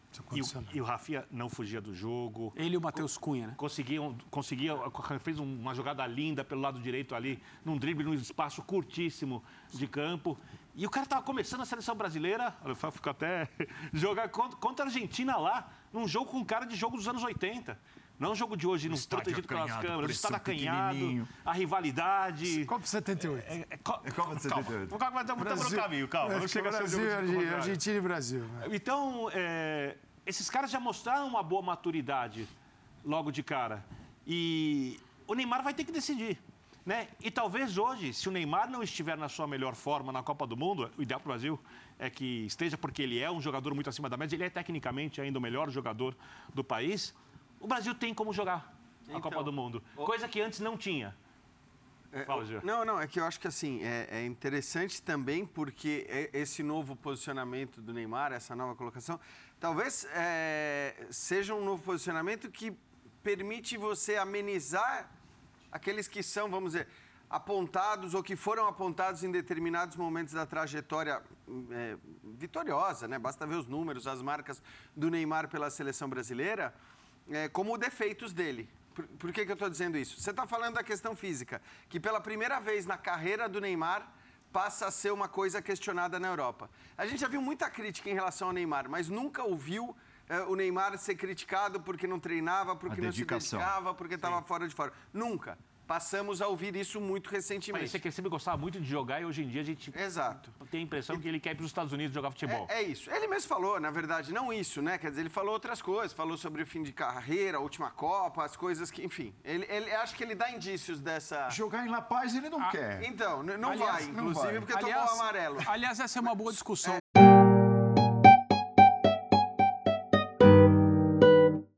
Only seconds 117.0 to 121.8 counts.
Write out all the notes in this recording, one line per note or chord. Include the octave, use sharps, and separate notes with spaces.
A#2 G3 A#3 G5
G#5
G5
G#5
G5
E5
G#5
G5
E5
D#5
G2 D#3 A#3 B4
B4